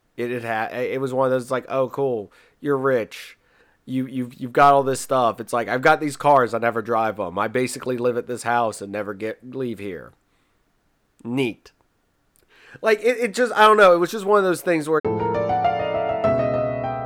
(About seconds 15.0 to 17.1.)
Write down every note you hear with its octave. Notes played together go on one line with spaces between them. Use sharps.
A2 F3 G#3 A4
A#4
D5
F#5
F5
D#5
E5
E5
C#2 B2 G#3 E5
D#5
D#5
G5